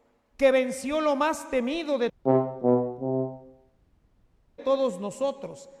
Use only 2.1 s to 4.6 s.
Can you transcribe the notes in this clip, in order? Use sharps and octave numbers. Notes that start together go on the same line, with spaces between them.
C3
B2
C3